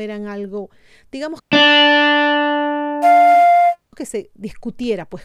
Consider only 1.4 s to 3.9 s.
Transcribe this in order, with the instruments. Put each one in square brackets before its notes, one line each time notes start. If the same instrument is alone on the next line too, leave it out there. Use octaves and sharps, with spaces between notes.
[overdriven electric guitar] D4
[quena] F5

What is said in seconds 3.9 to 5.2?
que se discutiera pues